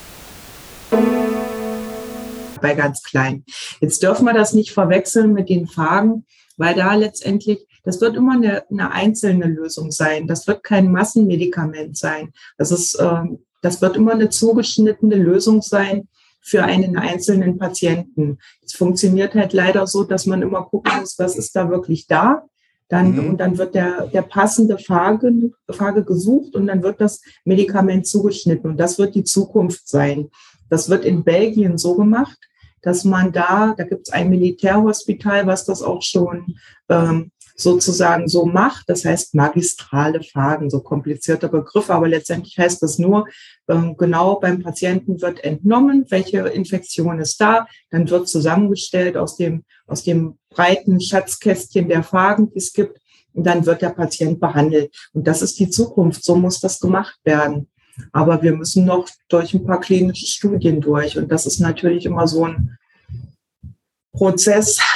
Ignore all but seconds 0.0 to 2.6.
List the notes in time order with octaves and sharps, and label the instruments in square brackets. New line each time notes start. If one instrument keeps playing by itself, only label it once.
[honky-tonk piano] A3 B3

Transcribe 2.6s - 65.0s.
bei ganz klein. Jetzt dürfen wir das nicht verwechseln mit den Phagen, weil da letztendlich das wird immer eine, eine einzelne Lösung sein. Das wird kein Massenmedikament sein. Das ist, äh, das wird immer eine zugeschnittene Lösung sein für einen einzelnen Patienten. Es funktioniert halt leider so, dass man immer gucken muss, was ist da wirklich da. Dann, mhm. Und dann wird der, der passende Phage, Phage gesucht und dann wird das Medikament zugeschnitten. Und das wird die Zukunft sein. Das wird in Belgien so gemacht, dass man da, da gibt es ein Militärhospital, was das auch schon ähm, sozusagen so macht. Das heißt magistrale Fragen, so komplizierte Begriffe, aber letztendlich heißt das nur, ähm, genau beim Patienten wird entnommen, welche Infektion ist da, dann wird zusammengestellt aus dem, aus dem breiten Schatzkästchen der Fragen, die es gibt, und dann wird der Patient behandelt. Und das ist die Zukunft, so muss das gemacht werden. Aber wir müssen noch durch ein paar klinische Studien durch. Und das ist natürlich immer so ein Prozess,